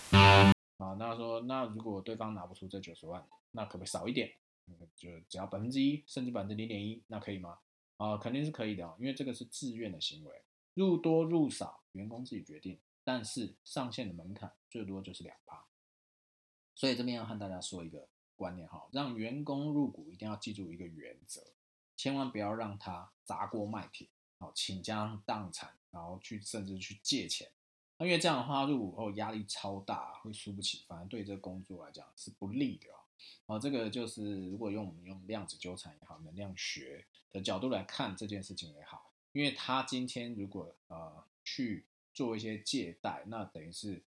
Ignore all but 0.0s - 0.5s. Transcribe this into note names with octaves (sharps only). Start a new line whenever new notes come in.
G2